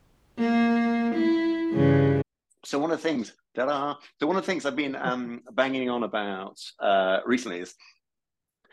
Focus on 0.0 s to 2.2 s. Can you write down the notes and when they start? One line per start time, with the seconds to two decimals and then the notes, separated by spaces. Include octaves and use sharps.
0.38 A#3
1.15 E4
1.71 G2 C#3 E3